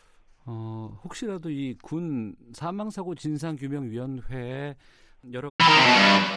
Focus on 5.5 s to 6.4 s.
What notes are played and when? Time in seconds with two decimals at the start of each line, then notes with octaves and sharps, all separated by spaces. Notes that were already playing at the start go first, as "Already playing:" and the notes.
5.61 E3
5.68 D#3
5.77 C3
5.86 B2
5.94 G2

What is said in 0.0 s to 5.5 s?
어, 혹시라도 이군 사망사고 진상규명위원회에 여러